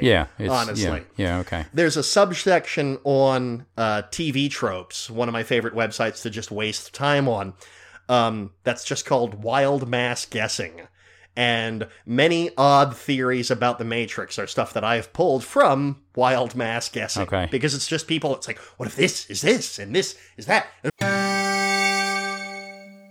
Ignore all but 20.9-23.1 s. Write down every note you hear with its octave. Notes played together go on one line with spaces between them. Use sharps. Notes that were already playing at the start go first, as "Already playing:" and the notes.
G3 G4 C#7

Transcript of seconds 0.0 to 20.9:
yeah. It's, honestly. Yeah. Yeah. Okay. There's a subsection on uh, TV tropes, one of my favorite websites to just waste time on. Um, that's just called Wild Mass Guessing. And many odd theories about the Matrix are stuff that I have pulled from Wild Mass Guessing. Okay. Because it's just people, it's like, what if this is this and this is that?